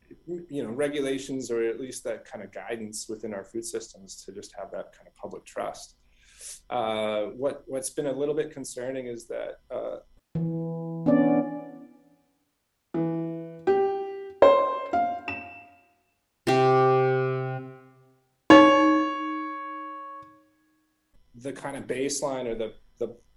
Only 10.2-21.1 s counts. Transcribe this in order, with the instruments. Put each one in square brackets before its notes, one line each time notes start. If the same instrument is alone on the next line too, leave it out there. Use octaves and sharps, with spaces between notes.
[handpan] E3
B3 C#4 D4 D5
[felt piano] E3
G4
C5
F5
E7
[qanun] C3 G4
[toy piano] D#4 [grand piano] C#5